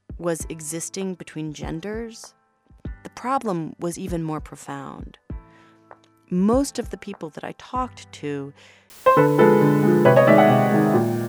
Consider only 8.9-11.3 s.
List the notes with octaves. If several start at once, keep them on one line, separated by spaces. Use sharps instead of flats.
C5
D3 A4 B4
F3 G#3 A4 B4
D3
F3 G#3
C3 B4 C#5
C#5 D#5
D#3 G#3 D5 E5
E5 F#5
C3
D#3 G#3
A#2